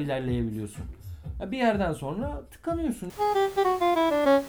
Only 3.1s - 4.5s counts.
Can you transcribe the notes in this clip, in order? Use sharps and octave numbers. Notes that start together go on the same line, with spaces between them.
G#4
G4
G4
F#4
F4
E4
D4
C#4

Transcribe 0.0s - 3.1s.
ilerleyebiliyorsun. Bir yerden sonra tıkanıyorsun